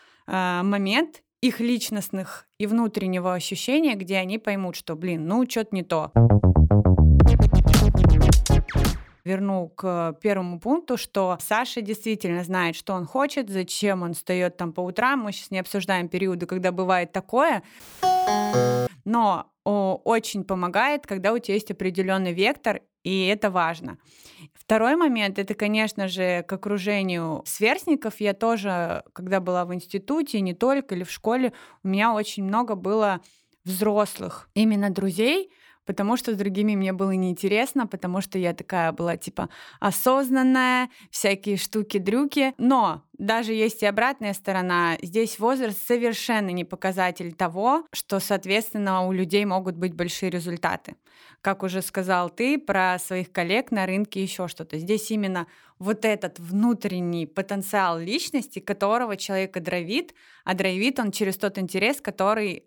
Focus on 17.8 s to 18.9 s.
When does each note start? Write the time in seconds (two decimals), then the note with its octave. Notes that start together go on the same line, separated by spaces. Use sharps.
18.03 F#4
18.27 G#3
18.53 B2